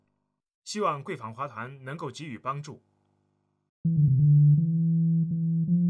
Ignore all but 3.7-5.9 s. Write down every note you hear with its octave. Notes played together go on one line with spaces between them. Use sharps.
E3
D3
C3
D3
E3
E3
F3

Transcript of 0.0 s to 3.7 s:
希望贵访华团能够给予帮助。